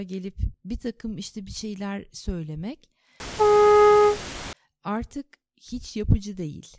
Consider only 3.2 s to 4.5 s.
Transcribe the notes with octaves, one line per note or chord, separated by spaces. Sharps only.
G#4